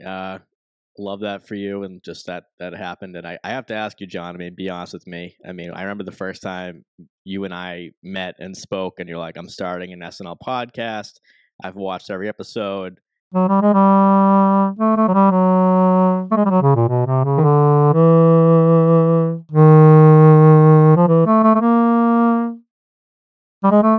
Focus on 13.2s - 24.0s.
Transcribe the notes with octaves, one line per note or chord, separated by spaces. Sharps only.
F#3
G3
G#3
G3
A3
A3
F#3
G3
F#3
A3
G#3
G3
F#3
C#3
A#2
B2
C3
C#3
D#3
D3
E3
D#3
F3
E3
A3
A3
A3
A#3
G3
G#3
A3